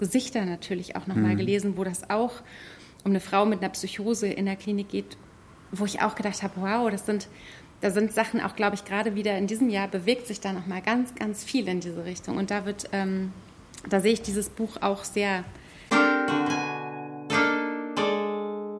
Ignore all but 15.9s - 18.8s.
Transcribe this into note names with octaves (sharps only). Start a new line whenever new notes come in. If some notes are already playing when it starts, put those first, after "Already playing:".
C4 D4 G4 A4 A#4 C5
D3 F#4
B2 G#5
A#3 D4 D#4 A4
G#3 A4 D5